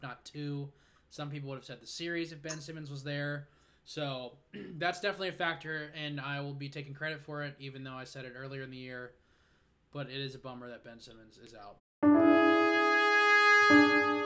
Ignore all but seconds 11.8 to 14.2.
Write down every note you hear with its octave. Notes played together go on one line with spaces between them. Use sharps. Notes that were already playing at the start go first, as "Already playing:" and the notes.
D4
E4 G#4
D4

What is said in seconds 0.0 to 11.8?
not two. Some people would have said the series if Ben Simmons was there. So that's definitely a factor, and I will be taking credit for it, even though I said it earlier in the year. But it is a bummer that Ben Simmons is out.